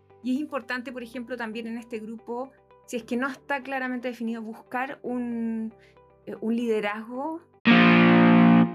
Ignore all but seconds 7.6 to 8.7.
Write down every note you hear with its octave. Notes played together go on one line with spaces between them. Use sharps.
A#2 F3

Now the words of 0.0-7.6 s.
Y es importante, por ejemplo, también en este grupo, si es que no está claramente definido, buscar un, eh, liderazgo